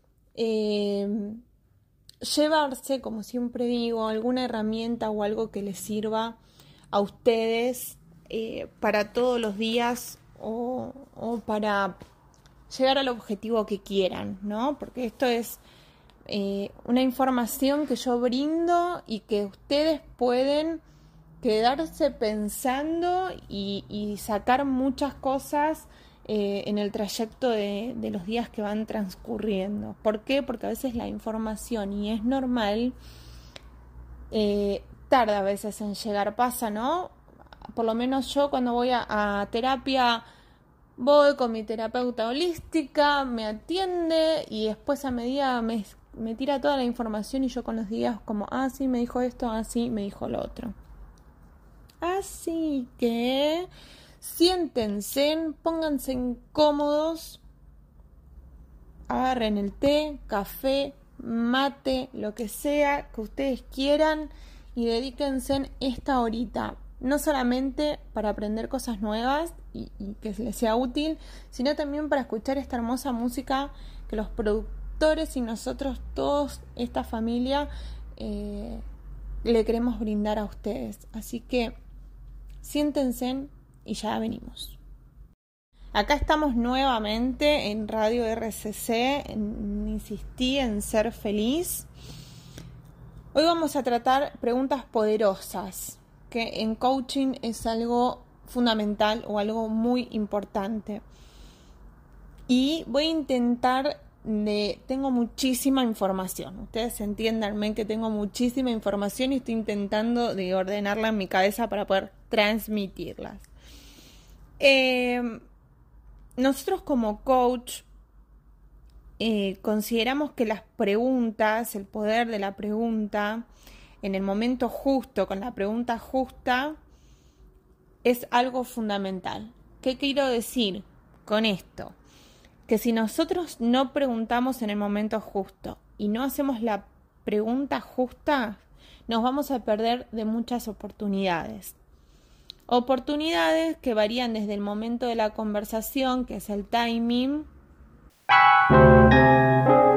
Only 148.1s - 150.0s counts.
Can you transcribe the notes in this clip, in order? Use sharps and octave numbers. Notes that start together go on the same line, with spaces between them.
G5 G#5 B5 C#6 E6 F#6
D2 C3 C4 C5
C3 G#5 G#6 A#6
C4 D4 G#4